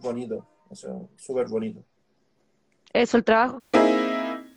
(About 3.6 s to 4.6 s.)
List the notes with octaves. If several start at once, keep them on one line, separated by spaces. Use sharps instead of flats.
A#3 C4 D#4 E4 G#4